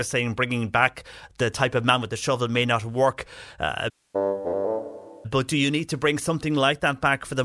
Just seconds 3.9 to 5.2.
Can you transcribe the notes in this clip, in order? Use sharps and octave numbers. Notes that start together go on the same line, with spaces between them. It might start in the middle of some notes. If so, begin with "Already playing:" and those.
G2
F2
G2
A2